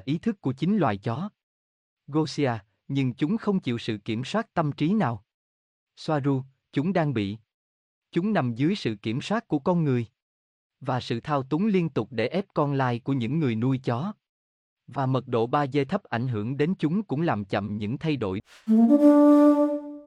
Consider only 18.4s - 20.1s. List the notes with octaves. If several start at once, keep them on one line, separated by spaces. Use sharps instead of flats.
A3
A#3
D4
D4